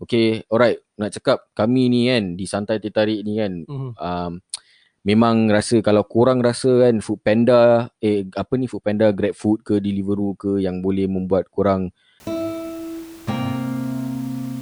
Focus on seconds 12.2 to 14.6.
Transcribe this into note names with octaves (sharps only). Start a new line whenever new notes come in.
E4
C3 A#3 G5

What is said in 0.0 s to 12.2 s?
Okay alright. Nak cakap kami ni kan di santai tertarik ni kan Hmm. um, memang rasa kalau korang rasa kan food panda eh apa ni food panda grab food ke deliveroo ke yang boleh membuat korang